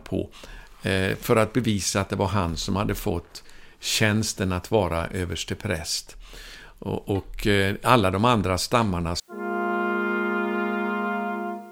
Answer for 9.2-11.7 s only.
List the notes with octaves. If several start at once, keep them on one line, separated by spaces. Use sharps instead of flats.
G#3 A#3 F4